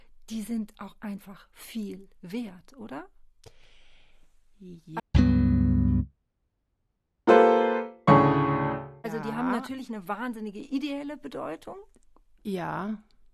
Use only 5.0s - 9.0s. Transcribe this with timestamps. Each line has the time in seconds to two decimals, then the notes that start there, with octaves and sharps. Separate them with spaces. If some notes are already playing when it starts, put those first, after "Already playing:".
5.14 C#2 G2 F#3 B3
7.27 A#3 F4 G4 A4 B4 C5
8.07 D2 A2 C#3 G#4 C#5 C#6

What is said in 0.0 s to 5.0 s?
die sind auch einfach viel wert, oder? Ja.